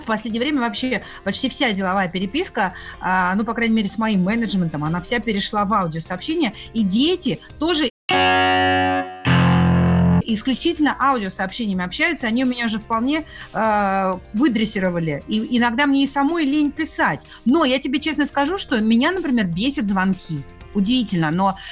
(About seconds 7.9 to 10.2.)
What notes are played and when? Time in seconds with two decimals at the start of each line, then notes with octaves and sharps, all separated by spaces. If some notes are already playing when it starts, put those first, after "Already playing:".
8.11 C#4 F#4
9.27 F2 C3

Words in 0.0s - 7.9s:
последнее время вообще почти вся деловая переписка, а, ну, по крайней мере, с моим менеджментом, она вся перешла в аудиосообщения. И дети тоже